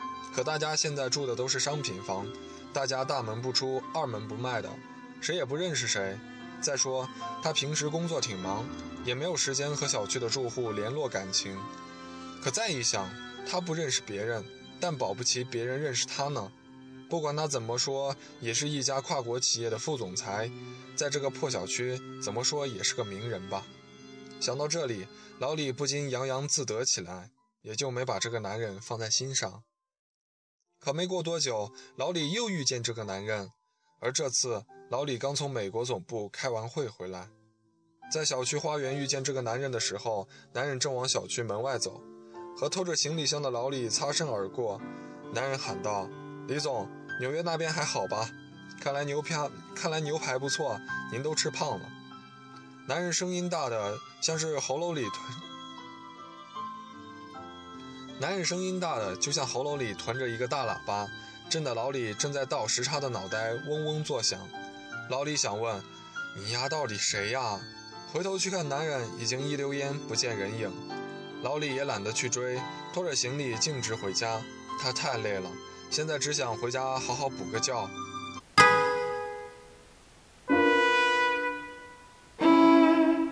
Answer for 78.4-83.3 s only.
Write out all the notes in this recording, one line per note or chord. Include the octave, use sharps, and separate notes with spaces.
G#4 B4
D4 F4 A#4 B4
C#4 E4